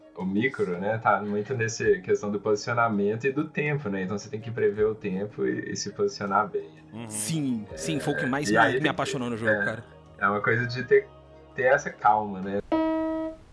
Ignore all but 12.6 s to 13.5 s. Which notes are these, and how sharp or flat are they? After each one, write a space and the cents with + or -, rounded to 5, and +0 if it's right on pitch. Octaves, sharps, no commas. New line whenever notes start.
D#4 +45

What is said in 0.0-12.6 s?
o micro, né, tá muito nesse questão do posicionamento e do tempo, né? Então você tem que prever o tempo e, e se posicionar bem. Sim, sim, foi o que mais e me, aí me apaixonou no jogo, é. cara. É uma coisa de ter, ter essa calma, né?